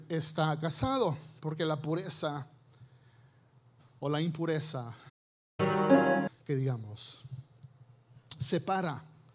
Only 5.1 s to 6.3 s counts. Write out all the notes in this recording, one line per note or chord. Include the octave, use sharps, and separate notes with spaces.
D#3 F#3 G3
C#4 F4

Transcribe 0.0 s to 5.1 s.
está casado, porque la pureza o la impureza,